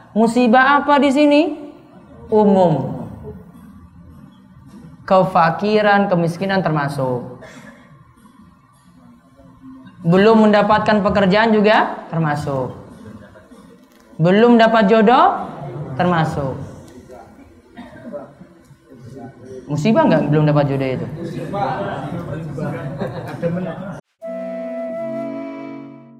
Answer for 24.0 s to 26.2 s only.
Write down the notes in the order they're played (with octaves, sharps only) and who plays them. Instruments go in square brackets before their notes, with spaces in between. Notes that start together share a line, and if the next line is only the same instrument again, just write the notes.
[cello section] F#3 B3 C4 [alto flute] E5
[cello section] C#3 A#3 E4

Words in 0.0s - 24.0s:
Musibah apa di sini? Umum. Kefakiran, kemiskinan termasuk. Belum mendapatkan pekerjaan juga termasuk. Belum dapat jodoh termasuk. Musibah nggak belum dapat jodoh itu?